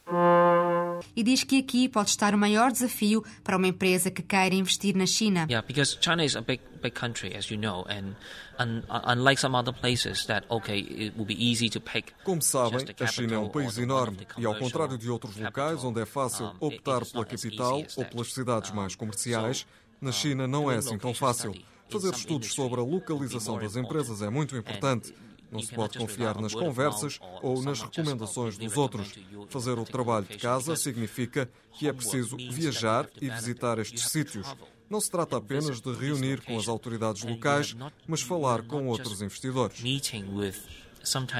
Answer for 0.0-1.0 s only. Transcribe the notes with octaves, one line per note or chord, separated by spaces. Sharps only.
F3